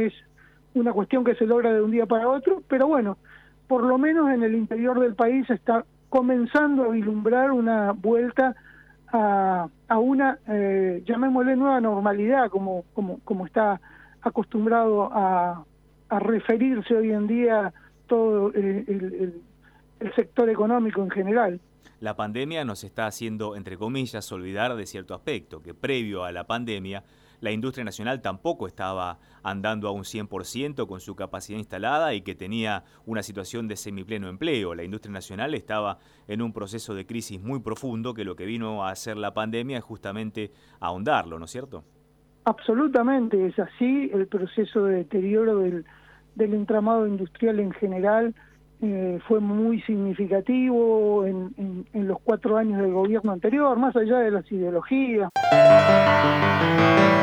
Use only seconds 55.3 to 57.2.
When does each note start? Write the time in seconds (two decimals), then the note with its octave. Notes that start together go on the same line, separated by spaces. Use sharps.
55.36 G5
55.43 F5
55.52 D3 E5
55.65 E5
55.70 G2
55.79 E5
55.89 G3
56.06 G2
56.24 D3
56.42 G2
56.61 E3
56.78 A2
56.97 G3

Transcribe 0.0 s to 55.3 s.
es una cuestión que se logra de un día para otro, pero bueno, por lo menos en el interior del país está comenzando a vislumbrar una vuelta a, a una, eh, llamémosle nueva normalidad, como, como, como está acostumbrado a, a referirse hoy en día todo el, el sector económico en general. La pandemia nos está haciendo, entre comillas, olvidar de cierto aspecto, que previo a la pandemia la industria nacional tampoco estaba andando a un 100% con su capacidad instalada y que tenía una situación de semipleno empleo. La industria nacional estaba en un proceso de crisis muy profundo que lo que vino a hacer la pandemia es justamente ahondarlo, ¿no es cierto? Absolutamente, es así. El proceso de deterioro del, del entramado industrial en general eh, fue muy significativo en, en, los cuatro años del gobierno anterior, más allá de las ideologías,